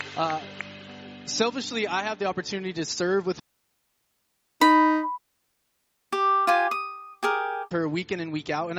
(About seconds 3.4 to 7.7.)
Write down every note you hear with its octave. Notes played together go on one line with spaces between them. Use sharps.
D#4 B5
G4
F4 G4 G#5
D#6
G4 G#4 A#4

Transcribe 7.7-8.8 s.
her week in and week out, and